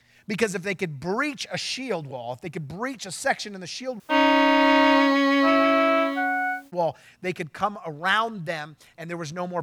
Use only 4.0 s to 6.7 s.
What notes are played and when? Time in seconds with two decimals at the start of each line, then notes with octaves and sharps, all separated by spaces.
4.10 C#4 D#4
5.44 E4
6.16 F#5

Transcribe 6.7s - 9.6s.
wall, they could come around them and there was no more